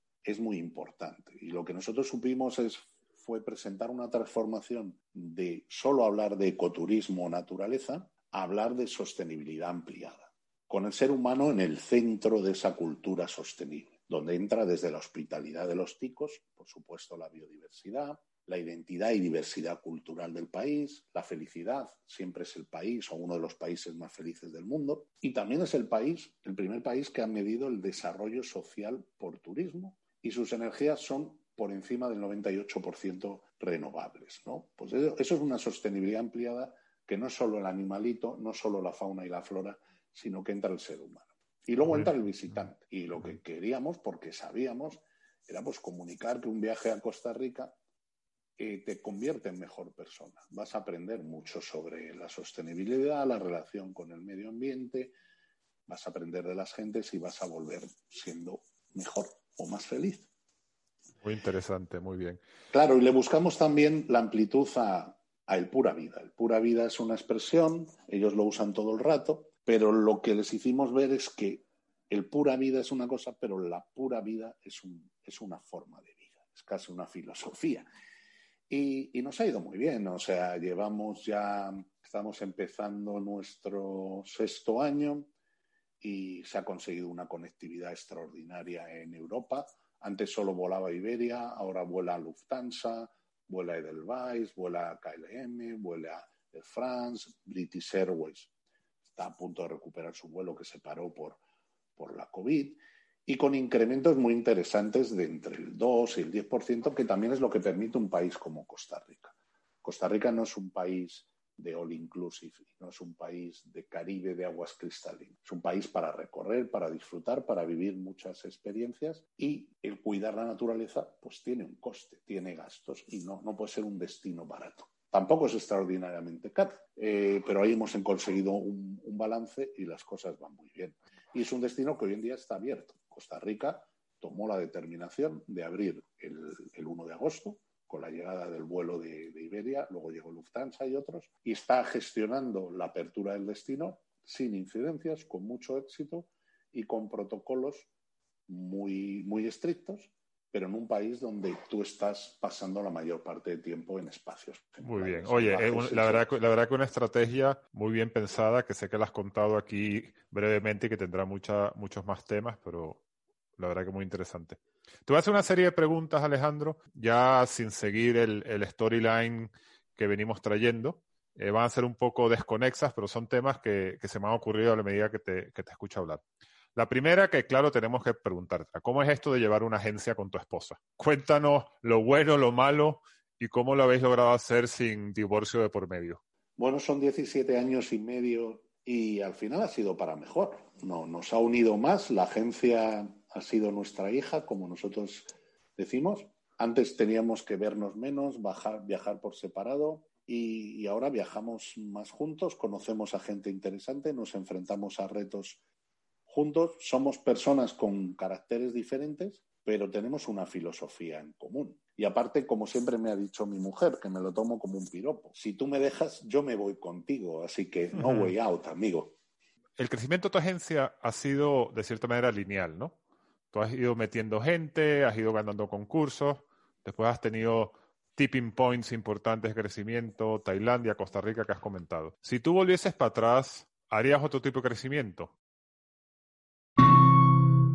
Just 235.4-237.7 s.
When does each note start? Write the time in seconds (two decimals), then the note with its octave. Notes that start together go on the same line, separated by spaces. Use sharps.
236.78 C3 E3 C4 C#6